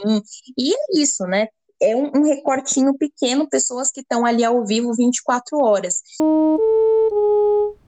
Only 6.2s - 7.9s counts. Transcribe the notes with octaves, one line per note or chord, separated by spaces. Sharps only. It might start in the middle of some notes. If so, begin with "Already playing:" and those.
Already playing: D#4
A4
G#4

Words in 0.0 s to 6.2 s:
E é isso, né? É um, um recortinho pequeno, pessoas que estão ali ao vivo 24 horas.